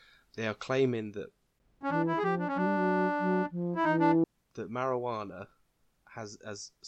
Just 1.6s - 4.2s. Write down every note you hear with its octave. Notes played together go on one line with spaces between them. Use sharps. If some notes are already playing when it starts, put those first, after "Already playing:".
C#4
E3 D4
E4
G#4
F3 G4
D4
C#4
F#3 D4
G3
F#3
F#3
F3
E4
E3 D#4
D4